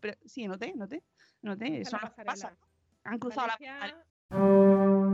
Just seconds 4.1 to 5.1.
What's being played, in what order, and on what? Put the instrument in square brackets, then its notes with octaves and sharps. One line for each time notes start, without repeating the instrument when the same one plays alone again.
[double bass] G3